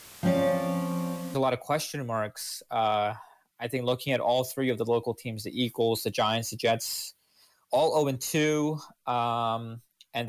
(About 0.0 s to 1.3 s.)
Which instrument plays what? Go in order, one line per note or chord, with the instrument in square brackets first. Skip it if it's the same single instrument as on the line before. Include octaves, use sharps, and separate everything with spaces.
[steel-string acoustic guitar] F3 C4 C#4 D5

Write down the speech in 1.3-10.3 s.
a lot of question marks. Uh, I think looking at all three of the local teams, the Eagles, the Giants, the Jets, all zero and two, um, and